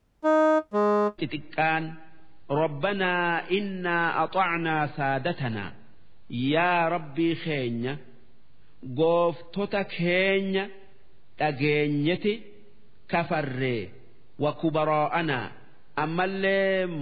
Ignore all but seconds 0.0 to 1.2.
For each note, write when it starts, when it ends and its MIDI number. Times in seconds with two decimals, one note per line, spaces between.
0.24 0.58 63
0.73 1.07 56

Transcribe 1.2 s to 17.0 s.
xixiqqaan rabbanaa innaa axacnaa saadatanaa yaa rabbii keenya gooftota keenya dhageenyeti kafarree wakubaraa'anaa ammallee